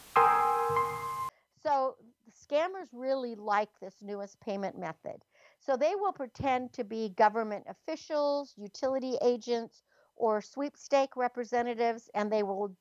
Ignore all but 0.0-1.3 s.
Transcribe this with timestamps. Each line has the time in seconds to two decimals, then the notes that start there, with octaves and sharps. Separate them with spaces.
0.16 A#4 G5 G#5 C6 D#6 E6
0.76 C6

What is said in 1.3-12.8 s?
So the scammers really like this newest payment method. So they will pretend to be government officials, utility agents, or sweepstake representatives, and they will